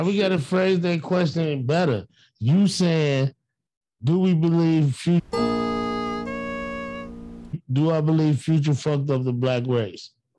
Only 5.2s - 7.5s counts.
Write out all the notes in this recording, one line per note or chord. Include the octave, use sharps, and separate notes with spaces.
A#1 G#4 A#4 A5
C#5